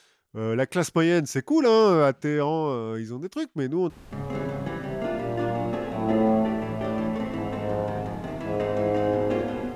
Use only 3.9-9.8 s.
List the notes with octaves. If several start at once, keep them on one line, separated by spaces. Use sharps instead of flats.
G#2 C#3
E3 G3 C4
G#2
E3 G3 C4
C3 G3
A#3 D4 F4
A#2 G3
A#3 D4 F4
F#3
A3 C4 F4 G#4
A2 F#3
A3 C4 F4 G#4
E3
A3 D4 G4
A2 E3
A3 D4 G4
E3
A3
C4
G#2 E3
A3 C4
F2
C3 D#3
F2
C3 D#3
G#2 E3
G#3 C4 D#4
E3
G#3 C4 D#4
B2
G3 A#3 C#4 F4
B2